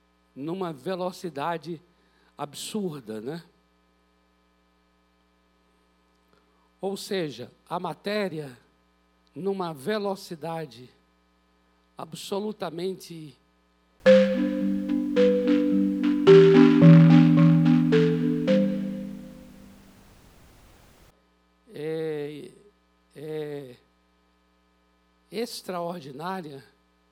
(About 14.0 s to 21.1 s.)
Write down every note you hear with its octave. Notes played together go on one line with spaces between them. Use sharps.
G3 C5
B3 D4
G3
B3 D4
G3 B4
B3 D4
G3
B3 D4
E3 G4
B3 D4
E3
B3 D4
E3
B3 D4
E3 A4
B3 D4
G3 C5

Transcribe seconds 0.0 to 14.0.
numa velocidade absurda, né? Ou seja, a matéria numa velocidade absolutamente